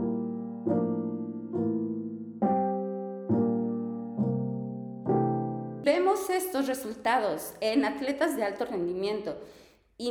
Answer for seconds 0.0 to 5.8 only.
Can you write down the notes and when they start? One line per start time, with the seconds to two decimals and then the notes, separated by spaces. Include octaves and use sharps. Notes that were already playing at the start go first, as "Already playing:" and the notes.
Already playing: A#2 G3 A#3 E4
0.65 A2 F3 A#3 D4
1.53 A2 E3 A#3 F4
2.42 G3 C4 G4
3.29 A#2 G3 A#3 D4
4.18 C3 G3 A#3
5.06 C3 E3 A3 D4 G4